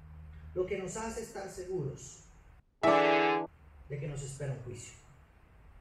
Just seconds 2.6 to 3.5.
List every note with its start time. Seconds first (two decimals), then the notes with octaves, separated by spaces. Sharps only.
2.83 D3 E3 D4 G#4 E5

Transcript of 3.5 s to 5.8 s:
de que nos espera un juicio?